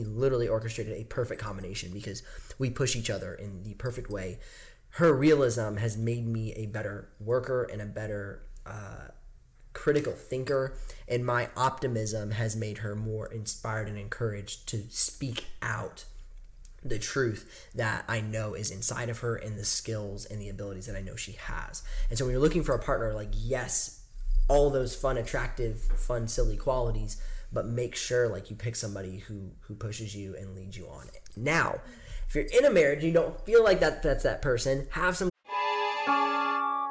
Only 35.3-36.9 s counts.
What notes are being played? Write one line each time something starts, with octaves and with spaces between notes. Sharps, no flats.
G#4 D5 A5 B5
C#4 D6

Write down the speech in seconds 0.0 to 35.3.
literally orchestrated a perfect combination because we push each other in the perfect way. Her realism has made me a better worker and a better uh, critical thinker, and my optimism has made her more inspired and encouraged to speak out the truth that I know is inside of her and the skills and the abilities that I know she has. And so when you're looking for a partner, like, yes, all those fun, attractive, fun, silly qualities, but make sure like you pick somebody who who pushes you and leads you on. it. Now, if you're in a marriage, you don't feel like that that's that person, have some